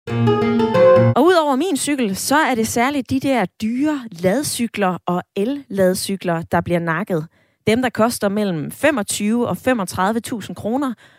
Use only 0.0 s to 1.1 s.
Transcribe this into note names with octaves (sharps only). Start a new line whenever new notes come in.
A#2 A#3
G#4
A#3
A4
F#3 C5
A#2